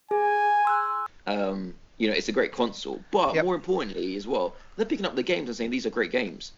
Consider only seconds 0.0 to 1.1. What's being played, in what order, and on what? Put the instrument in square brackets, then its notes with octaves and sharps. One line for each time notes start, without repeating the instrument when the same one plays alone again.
[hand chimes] G#4 [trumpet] G#5
[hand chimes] C6 E6 F#6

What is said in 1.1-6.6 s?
um, you know, it's a great console. But Yep. more importantly as well, they're picking up the games and saying these are great games.